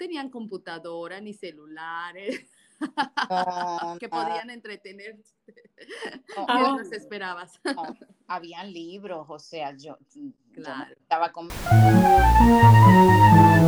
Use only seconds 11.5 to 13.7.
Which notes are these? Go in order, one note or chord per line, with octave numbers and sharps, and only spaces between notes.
F5
A2 F#5
G#5
F#3
G5
A#1
A5
A5
A#3 A#5
A2
A#5
B5
F#3 A#5
G#2 A#5
A5
E3
A5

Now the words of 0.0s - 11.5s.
tenían computadora ni celulares. que podían entretener mientras esperabas. habían libros, o sea, yo, estaba con